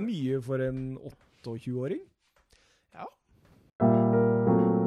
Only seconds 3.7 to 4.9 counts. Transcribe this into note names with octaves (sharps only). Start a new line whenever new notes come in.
A#2 G3 A#3 E5
A#4
A#2 F#3 A3 C4